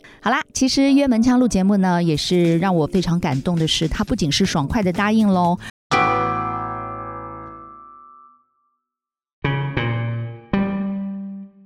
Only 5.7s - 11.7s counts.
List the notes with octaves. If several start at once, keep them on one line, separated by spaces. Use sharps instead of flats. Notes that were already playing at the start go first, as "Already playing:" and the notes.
A1 B3 F#4 B4 G5 D6 E6 D7
C#3
A#2
G3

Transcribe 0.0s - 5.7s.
好啦，其实约门腔录节目呢，也是让我非常感动的是，他不仅是爽快的答应喽，